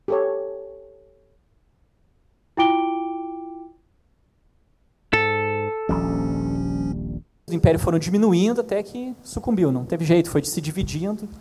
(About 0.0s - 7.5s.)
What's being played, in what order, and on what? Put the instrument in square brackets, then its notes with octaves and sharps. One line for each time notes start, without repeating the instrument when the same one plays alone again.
[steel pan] G4 A4 C#5
[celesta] E4 F4 G5 D6 D7 G7
[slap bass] G#2 [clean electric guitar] A4
[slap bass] D#1 A#1 G3 [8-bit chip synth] F3 C#4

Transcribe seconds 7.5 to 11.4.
do Império foram diminuindo até que sucumbiu, não teve jeito, foi se dividindo.